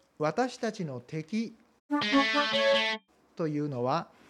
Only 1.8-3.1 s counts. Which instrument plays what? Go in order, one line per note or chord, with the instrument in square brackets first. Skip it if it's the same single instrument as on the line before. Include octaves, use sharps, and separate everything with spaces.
[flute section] D4
[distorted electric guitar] G#3
[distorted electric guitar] A3 [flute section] C#4
[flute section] D4
[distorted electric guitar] A3 [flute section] C#5
[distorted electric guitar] A3